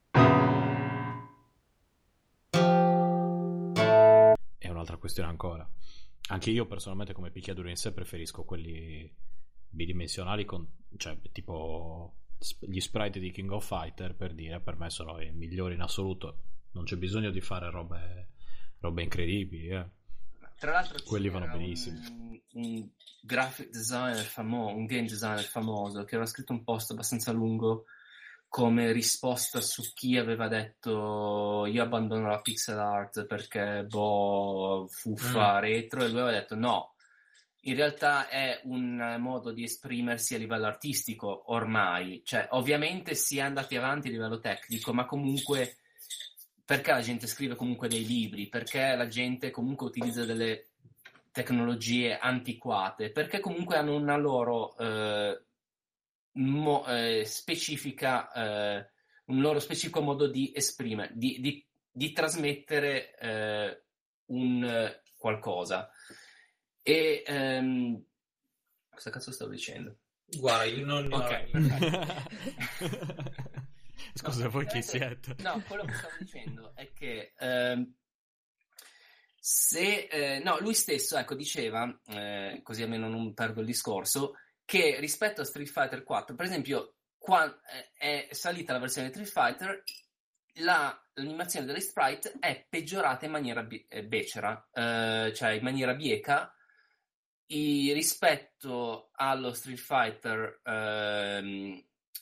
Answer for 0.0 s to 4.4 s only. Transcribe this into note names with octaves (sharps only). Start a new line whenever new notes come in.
A#1 F#2 C#3 B3 E5 D#6
F3 G4
A2 A3 E4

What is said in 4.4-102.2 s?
è un'altra questione ancora. Anche io personalmente come picchiaduro in sé preferisco quelli bidimensionali con cioè tipo gli sprite di King of Fighter per dire per me sono i migliori in assoluto. Non c'è bisogno di fare robe robe incredibili, eh. Tra l'altro Quelli vanno benissimo. Un, un graphic designer famoso, un game designer famoso che aveva scritto un post abbastanza lungo come risposta su chi aveva detto io abbandono la pixel art perché boh fuffa Mm. retro e lui aveva detto no in realtà è un modo di esprimersi a livello artistico ormai cioè ovviamente si è andati avanti a livello tecnico ma comunque perché la gente scrive comunque dei libri perché la gente comunque utilizza delle tecnologie antiquate perché comunque hanno una loro eh, mo- eh, specifica, eh, un loro specifico modo di esprimere, di, di- di trasmettere eh, un eh, qualcosa. E ehm, cosa cazzo stavo dicendo? Guarda, io non ne ho Ok, la- perfetto. Scusa, No, voi chi siete? No, quello che stavo dicendo è che ehm, se eh, no, lui stesso ecco, diceva, eh, così almeno non perdo il discorso, che rispetto a Street Fighter 4, per esempio, qua eh, è salita la versione Street Fighter, la- l'animazione delle sprite è peggiorata in maniera bi- eh, becera, eh, cioè in maniera bieca, i- rispetto allo Street Fighter ehm,